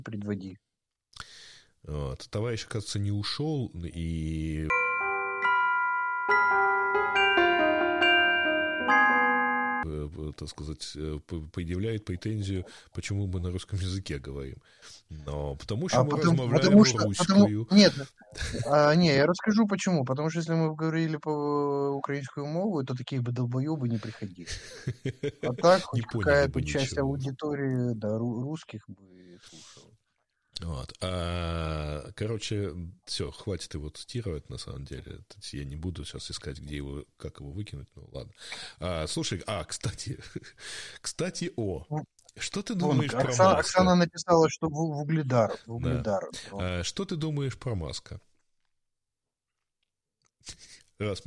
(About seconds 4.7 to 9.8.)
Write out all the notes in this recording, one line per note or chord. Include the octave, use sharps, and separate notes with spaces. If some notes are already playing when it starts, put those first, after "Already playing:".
Already playing: B4 C6 F6 B6 D7
G4
B5 F6 B6
G#4 B5 F6 B6
G4
G#4
G4 G6 D7 F7
F4
D#4
F4
F4 G6 D7 F7
D#4
B3
C4 G#5 C6 D#6 G#6 C7
B3